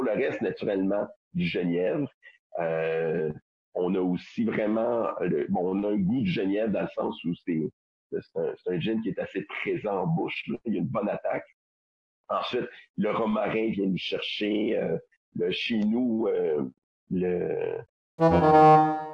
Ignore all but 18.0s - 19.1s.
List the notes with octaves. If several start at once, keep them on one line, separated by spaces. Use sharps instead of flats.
E3
F2
D#3
D#3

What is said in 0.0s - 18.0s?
le reste, naturellement, du genièvre. Euh, on a aussi vraiment, bon, on a un goût de genièvre dans le sens où c'est c'est un, gin qui est assez présent en bouche. Il y a une bonne attaque. Ensuite, le romarin vient nous chercher. Euh, le, chez nous, euh, le,